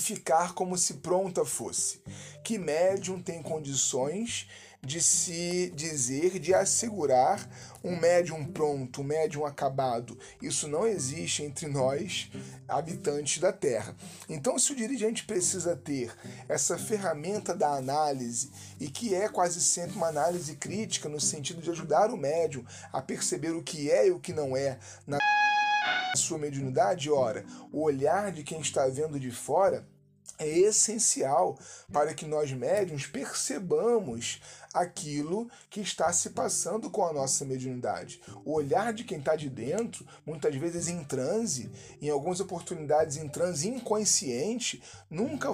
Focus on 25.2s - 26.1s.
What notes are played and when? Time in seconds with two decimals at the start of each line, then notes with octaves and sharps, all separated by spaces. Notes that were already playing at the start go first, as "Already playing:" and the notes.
Already playing: G#5
25.83 F#5